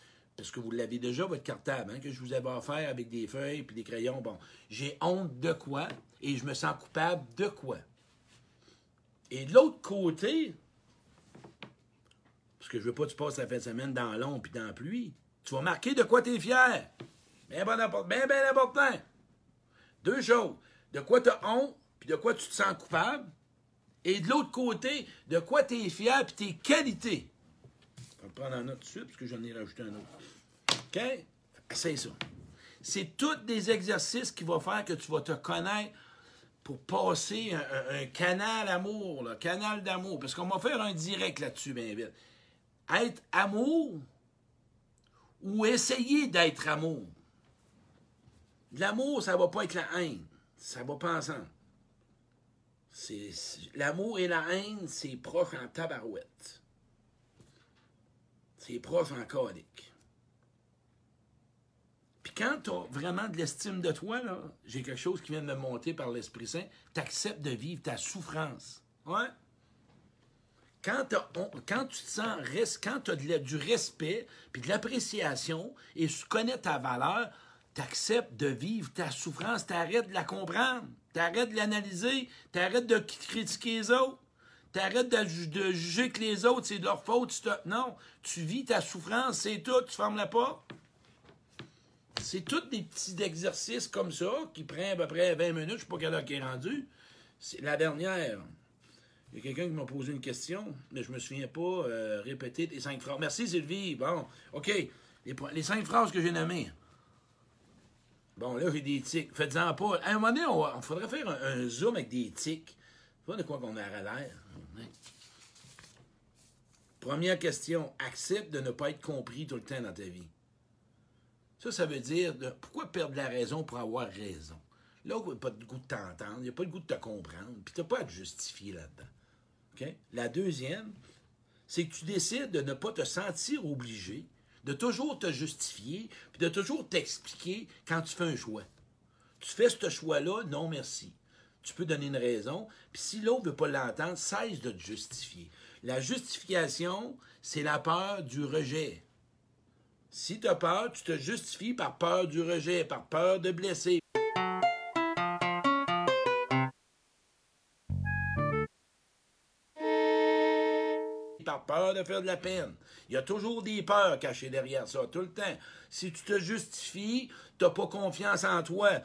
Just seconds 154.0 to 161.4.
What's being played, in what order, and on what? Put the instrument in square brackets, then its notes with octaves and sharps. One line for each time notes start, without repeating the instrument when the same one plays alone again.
[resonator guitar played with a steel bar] A4
F#3
F5
E4
F3
F3
C#4
F3
C5
B4
C3
[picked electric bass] F#1
[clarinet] G#5
[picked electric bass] A2 D3 [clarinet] D5
[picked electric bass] D2 [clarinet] A4
[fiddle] D#4 A4